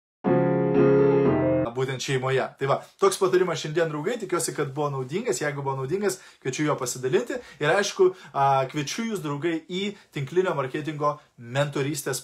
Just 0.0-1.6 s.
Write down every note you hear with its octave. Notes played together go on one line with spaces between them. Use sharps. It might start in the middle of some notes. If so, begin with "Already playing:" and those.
C#3 F3 G#3 F#4
C#3 F3 G#3
A4
G#4
F2 C3 D#3 G4
C5